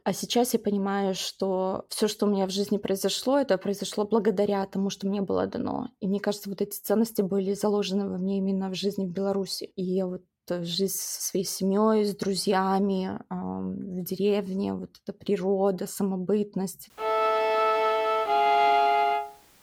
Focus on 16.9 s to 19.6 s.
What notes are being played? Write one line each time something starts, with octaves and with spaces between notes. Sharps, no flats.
A4 E5
G#4 F5